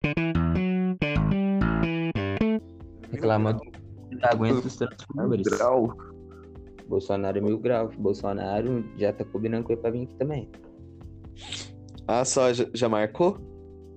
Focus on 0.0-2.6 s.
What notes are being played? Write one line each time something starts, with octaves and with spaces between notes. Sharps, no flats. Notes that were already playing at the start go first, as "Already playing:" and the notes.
D3
E3
E2
F#3
D3
G#1
G3
A1
E3
G2
A3